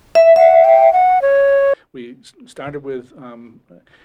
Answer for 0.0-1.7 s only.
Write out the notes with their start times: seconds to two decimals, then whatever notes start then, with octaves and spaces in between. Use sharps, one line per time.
0.15 E5
0.36 E5 F#5
0.65 G5
0.93 F#5
1.22 C#5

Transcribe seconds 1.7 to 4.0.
we started with um,